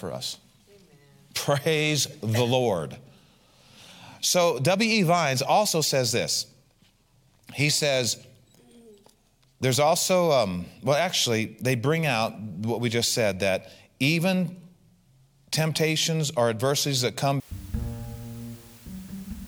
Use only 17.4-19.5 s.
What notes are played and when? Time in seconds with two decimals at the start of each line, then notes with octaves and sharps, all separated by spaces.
17.51 G2
17.74 A#2
18.86 F#3
19.09 G3
19.30 A#3